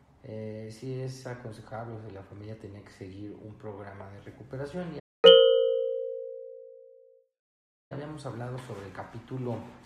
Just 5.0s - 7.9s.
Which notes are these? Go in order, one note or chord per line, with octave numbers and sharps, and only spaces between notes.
A#4 C5 F#7 G7